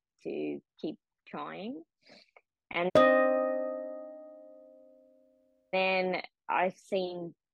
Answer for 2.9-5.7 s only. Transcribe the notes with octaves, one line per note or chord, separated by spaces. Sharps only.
C4 D4 D#5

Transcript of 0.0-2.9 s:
to keep trying. And